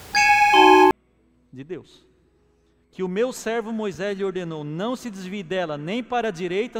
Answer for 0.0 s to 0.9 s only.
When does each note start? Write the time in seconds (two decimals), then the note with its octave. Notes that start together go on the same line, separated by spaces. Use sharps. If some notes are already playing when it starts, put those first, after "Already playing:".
0.15 G#5 G#6 C#7 E7
0.54 D#4 F#4 A5 C6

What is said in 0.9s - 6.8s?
De Deus que o meu servo Moisés lhe ordenou: não se desvie dela nem para a direita